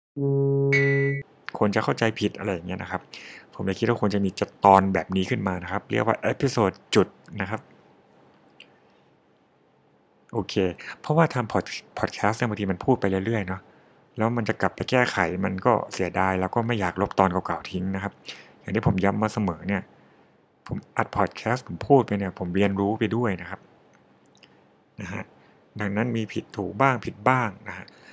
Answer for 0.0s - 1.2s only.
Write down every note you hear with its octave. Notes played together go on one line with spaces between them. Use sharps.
C#3
B6 C#7